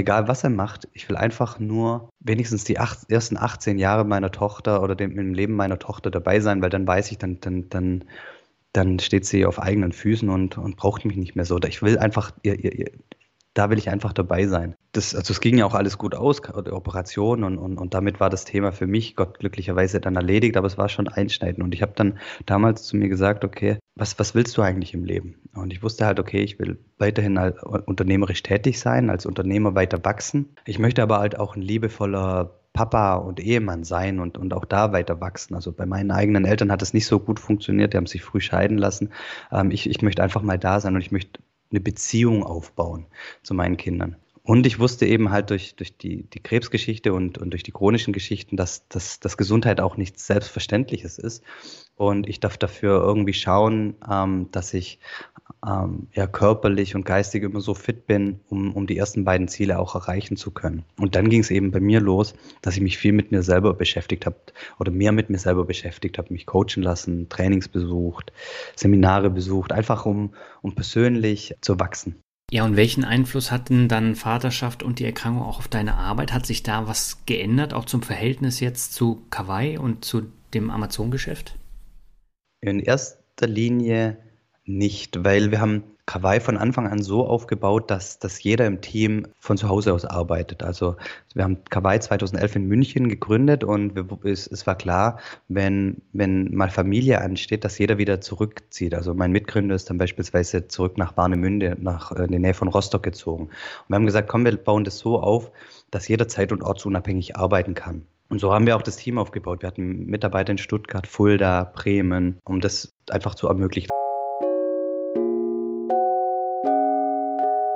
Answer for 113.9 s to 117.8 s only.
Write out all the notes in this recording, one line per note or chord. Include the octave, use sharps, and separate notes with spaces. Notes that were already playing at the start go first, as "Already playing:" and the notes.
Already playing: G#4 C#5 F5 G#5
D#4 F#4 C#5
A#3 F4 G#4
F#4 C5 F#5
C#4 G#4 D#5 F#5
G#4 D#5 F#5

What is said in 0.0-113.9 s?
egal, was er macht, ich will einfach nur wenigstens die acht, ersten 18 Jahre meiner Tochter oder dem, im Leben meiner Tochter dabei sein, weil dann weiß ich, dann, dann, dann, dann steht sie auf eigenen Füßen und, und braucht mich nicht mehr so. Ich will einfach ihr, ihr, da will ich einfach dabei sein. Das, also es ging ja auch alles gut aus, die Operation und, und, und damit war das Thema für mich Gott glücklicherweise dann erledigt, aber es war schon einschneidend. Und ich habe dann damals zu mir gesagt, okay, was, was willst du eigentlich im Leben? Und ich wusste halt, okay, ich will weiterhin halt unternehmerisch tätig sein, als Unternehmer weiter wachsen. Ich möchte aber halt auch ein liebevoller Papa und Ehemann sein und, und auch da weiter wachsen. Also bei meinen eigenen Eltern hat es nicht so gut funktioniert, die haben sich früh scheiden lassen. Ähm, ich, ich möchte einfach mal da sein und ich möchte eine Beziehung aufbauen zu meinen Kindern. Und ich wusste eben halt durch, durch die, die Krebsgeschichte und, und durch die chronischen Geschichten, dass, dass, dass Gesundheit auch nichts Selbstverständliches ist. Und ich darf dafür irgendwie schauen, ähm, dass ich ähm, ja körperlich und geistig immer so fit bin, um, um die ersten beiden Ziele auch erreichen zu können. Und dann ging es eben bei mir los, dass ich mich viel mit mir selber beschäftigt habe oder mehr mit mir selber beschäftigt habe, mich coachen lassen, Trainings besucht, Seminare besucht, einfach um, um persönlich zu wachsen. Ja, und welchen Einfluss hatten dann Vaterschaft und die Erkrankung auch auf deine Arbeit? Hat sich da was geändert, auch zum Verhältnis jetzt zu Kawaii und zu dem Amazon-Geschäft? In erster Linie nicht, weil wir haben Kawaii von Anfang an so aufgebaut, dass, dass jeder im Team von zu Hause aus arbeitet. Also wir haben Kawaii 2011 in München gegründet und wir, es, es war klar, wenn, wenn mal Familie ansteht, dass jeder wieder zurückzieht. Also mein Mitgründer ist dann beispielsweise zurück nach Warnemünde, nach äh, in die Nähe von Rostock gezogen. Und wir haben gesagt, komm, wir bauen das so auf, dass jeder zeit- und ortsunabhängig arbeiten kann. Und so haben wir auch das Team aufgebaut. Wir hatten Mitarbeiter in Stuttgart, Fulda, Bremen, um das einfach zu ermöglichen.